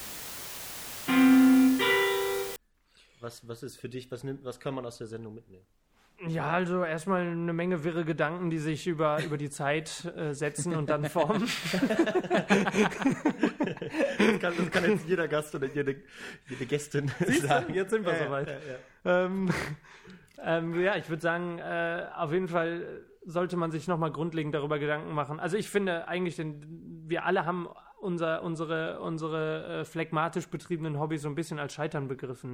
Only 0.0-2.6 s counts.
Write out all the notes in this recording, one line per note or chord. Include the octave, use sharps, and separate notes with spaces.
B3 C4 F4
G4 A#4 B4